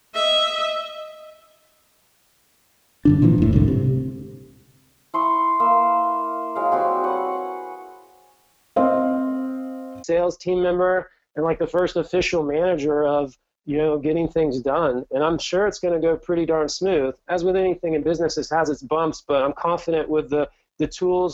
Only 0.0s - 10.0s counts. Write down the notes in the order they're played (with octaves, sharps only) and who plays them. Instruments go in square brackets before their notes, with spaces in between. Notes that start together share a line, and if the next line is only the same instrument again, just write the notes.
[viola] D#5 E5
[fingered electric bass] G2 D3 D4
A#2 D3 E3 F3
F1 A2
C2 G#2 D3
C3
[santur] E4 C6 C#6 D#6
A#3 B4 C6 E6
F#3 G#3 F5
G3 C4 F#4 G#4
B4 C#5 F#5
[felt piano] C4 C5 D#5 F5